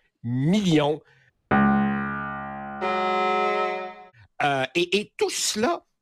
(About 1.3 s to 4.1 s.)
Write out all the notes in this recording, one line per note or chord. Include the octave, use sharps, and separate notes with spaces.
C#2
F#3 G#3